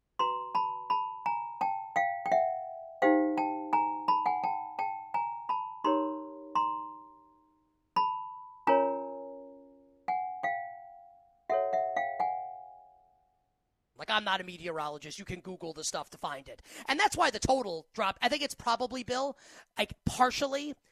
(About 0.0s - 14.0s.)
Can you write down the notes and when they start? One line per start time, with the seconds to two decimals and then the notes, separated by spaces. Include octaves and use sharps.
0.19 F#4 B4 A#5 C6
0.55 A5 B5
0.90 A5 B5
1.26 G#5 A#5
1.61 G5 A5
1.96 F5 G5
2.26 G5
2.32 E5 F#5
3.02 D#4 G4 C5 F5 G5
3.37 G5 A5
3.73 G#5 A#5
4.08 A5 B5
4.26 F#5 G#5
4.44 G5 A5
4.79 G5 A5
5.14 G#5 A#5
5.49 A5 B5
5.84 D#4 G4 A#4 C#5 A#5 C6
6.55 A#5 C6
7.96 A5 B5
8.67 C#4 F4 A#4 C#5 G#5 A#5
10.08 F#5 G#5
10.43 F5 G5
11.49 F#4 A4 C#5 E5 F#5
11.73 E5 F#5
11.96 F5 G5
12.20 F#5 G#5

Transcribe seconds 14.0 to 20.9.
Like I'm not a meteorologist. You can Google the stuff to find it. And that's why the total drop. I think it's probably Bill, like partially